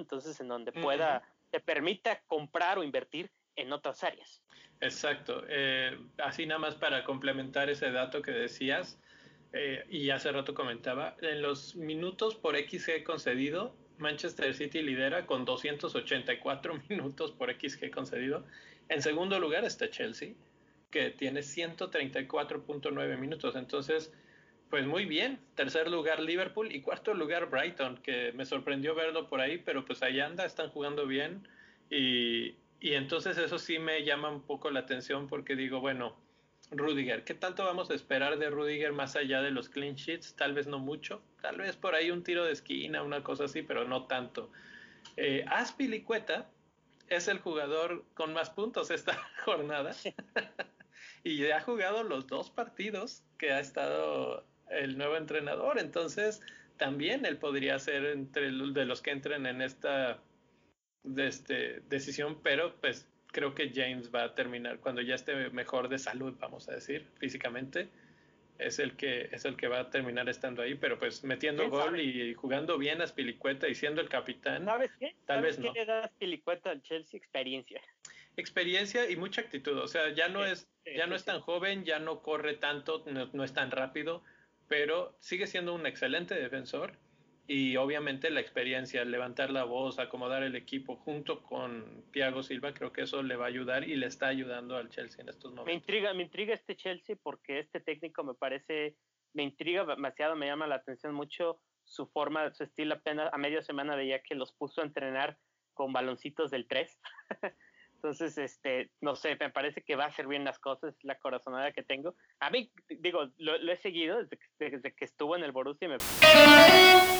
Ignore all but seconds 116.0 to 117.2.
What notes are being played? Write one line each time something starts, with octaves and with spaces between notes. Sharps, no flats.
D#4
D4
D4
E4
F#4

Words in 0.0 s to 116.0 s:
Entonces en donde pueda, te permita comprar o invertir en otras áreas. Exacto. Eh, así nada más para complementar ese dato que decías, eh, y hace rato comentaba, en los minutos por XG concedido, Manchester City lidera con 284 minutos por XG concedido. En segundo lugar está Chelsea que tiene 134.9 minutos. Entonces, pues muy bien. Tercer lugar Liverpool y cuarto lugar Brighton, que me sorprendió verlo por ahí, pero pues ahí anda, están jugando bien. Y, y entonces eso sí me llama un poco la atención porque digo, bueno, Rudiger, ¿qué tanto vamos a esperar de Rudiger más allá de los clean sheets? Tal vez no mucho, tal vez por ahí un tiro de esquina, una cosa así, pero no tanto. Eh, Aspilicueta es el jugador con más puntos esta jornada. y ha jugado los dos partidos que ha estado el nuevo entrenador. Entonces, también él podría ser entre de los que entren en esta de este, decisión, pero pues creo que James va a terminar cuando ya esté mejor de salud, vamos a decir, físicamente. Es el que es el que va a terminar estando ahí, pero pues metiendo gol y jugando bien a Spilicueta y siendo el capitán. ¿Sabes qué? Tal vez qué le da a Spilicueta al Chelsea? Experiencia experiencia y mucha actitud. O sea, ya no es, ya no es tan joven, ya no corre tanto, no, es tan rápido, pero sigue siendo un excelente defensor y obviamente la experiencia, levantar la voz, acomodar el equipo junto con Thiago Silva, creo que eso le va a ayudar y le está ayudando al Chelsea en estos momentos. Me intriga, me intriga este Chelsea porque este técnico me parece, me intriga demasiado, me llama la atención mucho su forma, su estilo apenas a media semana veía que los puso a entrenar con baloncitos del 3. Entonces, este, no sé, me parece que va a hacer bien las cosas, la corazonada que tengo. A mí, digo, lo, he seguido desde que, desde que, estuvo en el Borussia, me